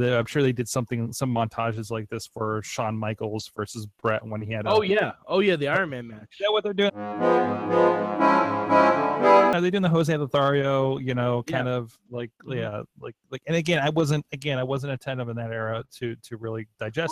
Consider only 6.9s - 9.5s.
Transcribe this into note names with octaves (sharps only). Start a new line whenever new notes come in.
G#2
F3 G#3 B3
G#2
F3 G#3 B3
G#2
F3 G#3 C#4 E4
G#2
F3 G#3 C#4 E4
D3
G3 B3 E4 G#4